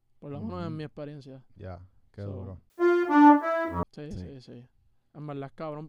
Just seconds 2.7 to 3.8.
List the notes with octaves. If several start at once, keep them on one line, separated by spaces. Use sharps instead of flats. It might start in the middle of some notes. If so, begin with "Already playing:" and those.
F4
D4
E4
F2